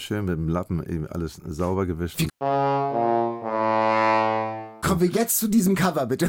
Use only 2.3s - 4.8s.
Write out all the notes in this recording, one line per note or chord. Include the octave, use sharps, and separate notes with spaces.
C#3
A#2
A2